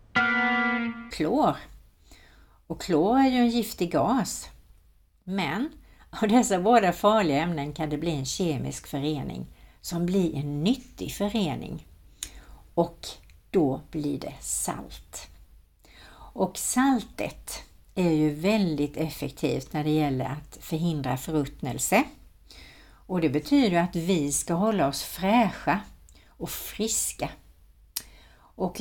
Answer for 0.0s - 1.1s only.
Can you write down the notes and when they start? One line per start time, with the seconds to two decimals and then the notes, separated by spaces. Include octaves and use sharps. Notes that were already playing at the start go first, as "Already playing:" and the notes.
0.16 A#3 B3 F#5 F6 F#6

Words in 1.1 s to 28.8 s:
klor. Och klor är ju en giftig gas. Men av dessa båda farliga ämnen kan det bli en kemisk förening som blir en nyttig förening. Och då blir det salt. Och saltet är ju väldigt effektivt när det gäller att förhindra förruttnelse. Och det betyder att vi ska hålla oss fräscha och friska. Och